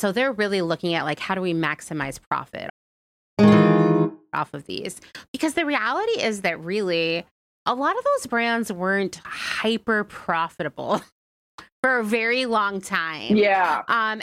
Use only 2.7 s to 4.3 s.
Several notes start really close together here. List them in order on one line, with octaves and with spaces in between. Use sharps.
G#3 D#3 F4 E3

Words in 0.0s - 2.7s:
so they're really looking at like how do we maximize profit